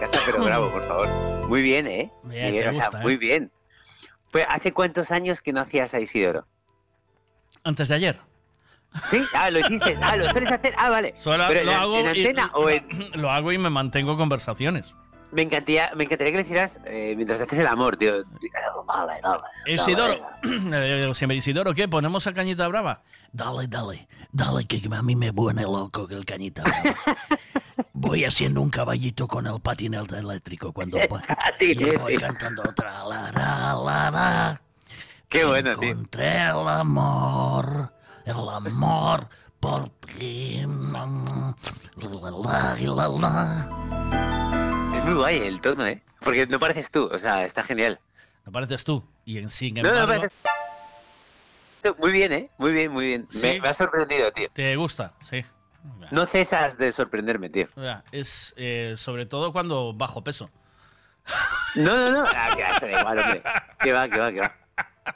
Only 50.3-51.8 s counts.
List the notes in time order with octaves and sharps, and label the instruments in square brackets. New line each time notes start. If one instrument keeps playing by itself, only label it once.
[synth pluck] D5 F5 A5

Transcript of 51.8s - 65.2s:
tú. Muy bien, ¿eh? Muy bien, muy bien. Sí. Me, me ha sorprendido, tío. te gusta, sí. No cesas de sorprenderme, tío. Es eh, sobre todo cuando bajo peso. No, no, no. Ah, que va, eso da igual, hombre. Que va, que va, que va.